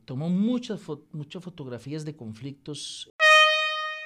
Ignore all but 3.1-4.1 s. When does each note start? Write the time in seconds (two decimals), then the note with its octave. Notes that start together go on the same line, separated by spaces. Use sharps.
3.21 D#5